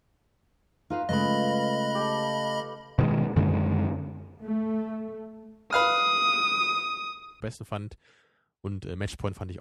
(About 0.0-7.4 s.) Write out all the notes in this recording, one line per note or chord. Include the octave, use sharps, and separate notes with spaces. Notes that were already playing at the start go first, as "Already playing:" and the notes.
D#4 F4 B4 F5
C#3 G#3 A3 B4 D#5 B5
G4 A4
B2 D#3 G#3
F#2 D3 D#3 G#3
A3
B4 F5 D#6 F6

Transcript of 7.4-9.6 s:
besten fand. Und äh, Matchpoint fand ich